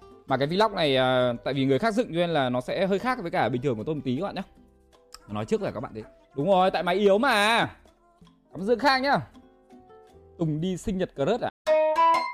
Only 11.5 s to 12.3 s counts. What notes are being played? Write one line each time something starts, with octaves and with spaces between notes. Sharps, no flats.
D#4
E4
C6